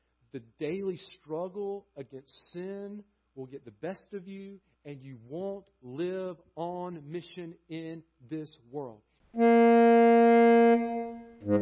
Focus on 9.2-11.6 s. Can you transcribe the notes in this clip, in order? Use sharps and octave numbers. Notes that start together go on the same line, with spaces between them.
A#3
G#2